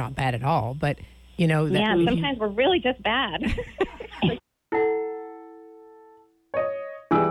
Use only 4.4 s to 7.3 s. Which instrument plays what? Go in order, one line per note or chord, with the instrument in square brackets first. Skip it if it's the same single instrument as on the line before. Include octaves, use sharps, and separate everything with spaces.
[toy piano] E4 F#5 [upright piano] A4
[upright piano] C#5 D#5
[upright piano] E3 G3 [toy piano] G#4 G#5 E6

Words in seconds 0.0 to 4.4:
not bad at all, but you know that yeah, sometimes we're really just bad.